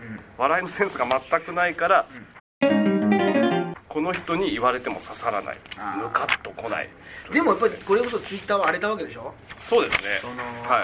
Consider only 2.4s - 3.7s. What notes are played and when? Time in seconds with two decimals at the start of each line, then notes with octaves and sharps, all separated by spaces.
2.62 C#4
2.69 G#2 D#4
2.86 G3
3.02 G#2
3.12 G4
3.19 G3 F4
3.27 D#4
3.34 A#2 C#4
3.43 F4
3.51 F3 G4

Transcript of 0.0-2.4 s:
うん。笑いのセンスが全くないから、うん。